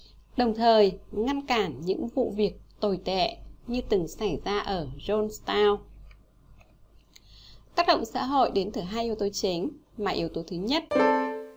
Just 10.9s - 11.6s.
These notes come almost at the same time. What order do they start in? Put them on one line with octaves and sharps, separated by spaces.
D5 C4 A4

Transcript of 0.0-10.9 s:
đồng thời ngăn cản những vụ việc tồi tệ như từng xảy ra ở Jonestown. Tác động xã hội đến từ hai yếu tố chính, mà yếu tố thứ nhất